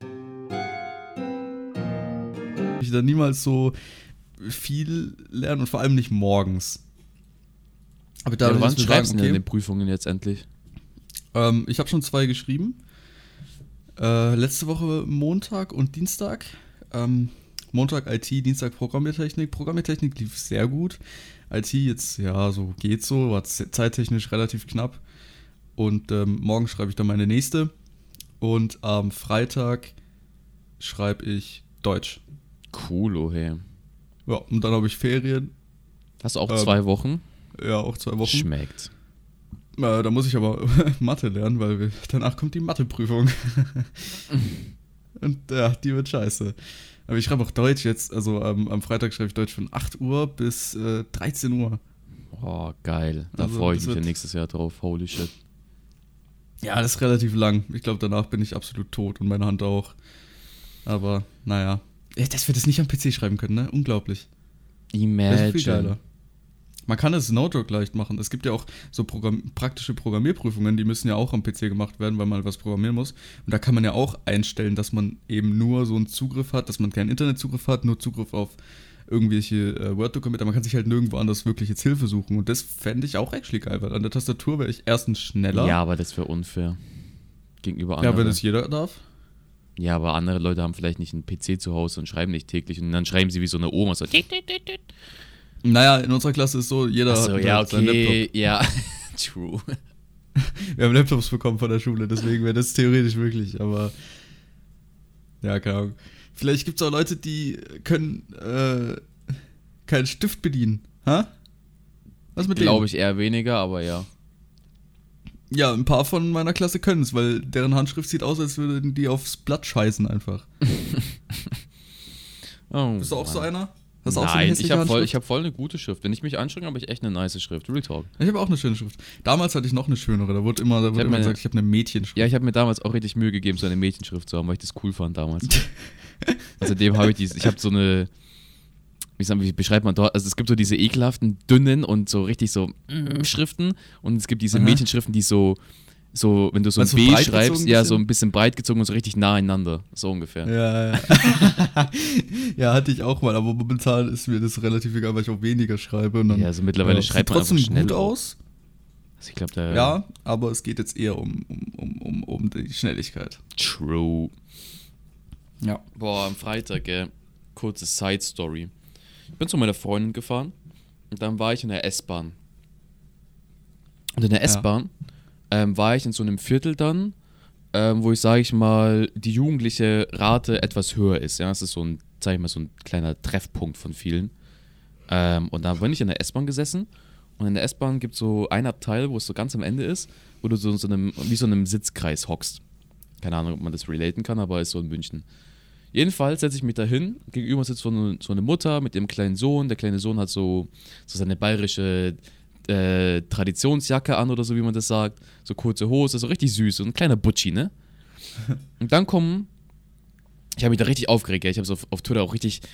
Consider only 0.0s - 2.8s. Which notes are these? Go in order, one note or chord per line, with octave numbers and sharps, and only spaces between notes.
C3
F4 G#4 F5 F#5
C4 B4
D#2 A#2 F3 D#5
A#3 D#4 D5
D3 G3 A3 C4 D#4